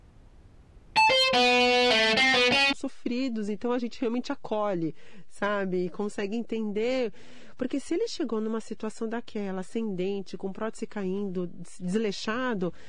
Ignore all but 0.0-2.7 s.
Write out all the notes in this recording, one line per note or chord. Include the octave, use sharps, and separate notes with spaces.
A5
C5
B3
A3
C4
B3
C#4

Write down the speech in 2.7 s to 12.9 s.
sofridos, então a gente realmente acolhe, sabe? E consegue entender. Porque se ele chegou numa situação daquela, sem dente, com prótese caindo, des- desleixado,